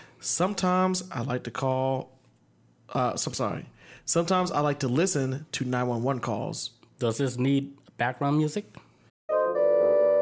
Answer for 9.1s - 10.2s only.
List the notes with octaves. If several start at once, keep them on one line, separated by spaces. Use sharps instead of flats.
D2 C5 D#5
F3
B4 D5
D2
D#2
D#2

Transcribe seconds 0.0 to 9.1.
"Sometimes I like to call." Uh, so I'm sorry. Sometimes I like to listen to 911 calls. Does this need background music?